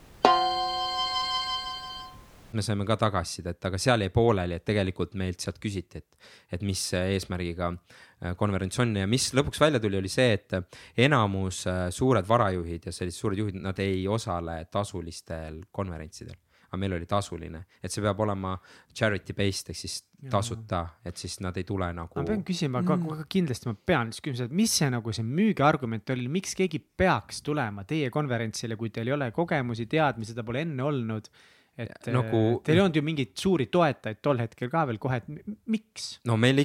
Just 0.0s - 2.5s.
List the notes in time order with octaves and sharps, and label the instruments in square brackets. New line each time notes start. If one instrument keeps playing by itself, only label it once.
[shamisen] F3 [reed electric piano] F#5 [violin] C6 G6